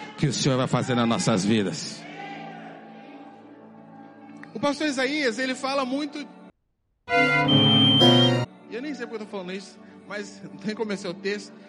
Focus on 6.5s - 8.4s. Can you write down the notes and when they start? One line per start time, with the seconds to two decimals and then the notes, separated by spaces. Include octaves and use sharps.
7.10 D3 C4 B4 F5
7.48 A2 C#3 A3 G7
8.00 B2 F3 B3 C#4 A#5 F6 A#6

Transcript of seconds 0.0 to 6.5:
que o Senhor vai fazer nas nossas vidas. O pastor Isaías, ele fala muito,